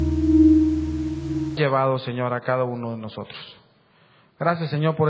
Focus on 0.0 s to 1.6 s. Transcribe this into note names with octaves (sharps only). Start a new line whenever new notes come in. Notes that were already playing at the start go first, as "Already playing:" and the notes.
Already playing: D#2 C#3 D#4 E4